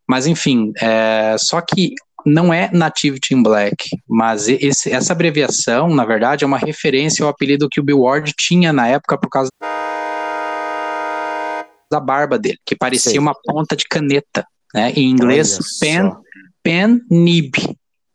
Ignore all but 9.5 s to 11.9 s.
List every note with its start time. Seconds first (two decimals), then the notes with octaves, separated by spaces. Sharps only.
9.62 D#4 G#4 A#4 B4 F5